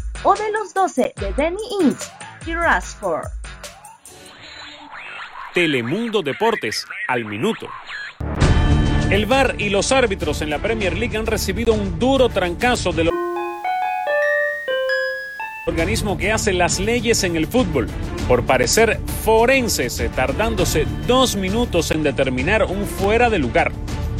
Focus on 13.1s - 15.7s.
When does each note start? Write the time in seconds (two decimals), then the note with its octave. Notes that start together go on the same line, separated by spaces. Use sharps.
13.11 F4
13.36 G#5
13.64 F#5
13.82 G#5
14.07 D5
14.22 A#6
14.68 C5
14.89 G#6
15.40 A5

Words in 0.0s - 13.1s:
o de los 12 de Danny Ings y Rashford. Telemundo Deportes al minuto. El VAR y los árbitros en la Premier League han recibido un duro trancazo del